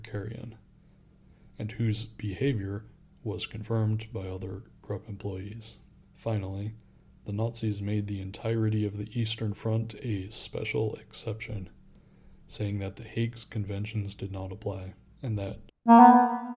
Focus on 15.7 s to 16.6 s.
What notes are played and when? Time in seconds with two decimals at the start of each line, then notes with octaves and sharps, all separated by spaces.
15.88 A#3
16.00 B3